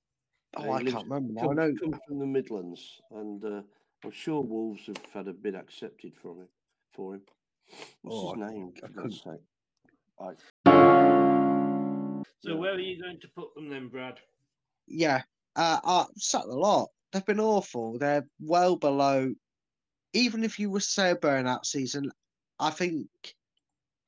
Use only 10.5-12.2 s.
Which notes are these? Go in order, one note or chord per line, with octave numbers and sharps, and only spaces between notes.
D3 G#3 C#4 F4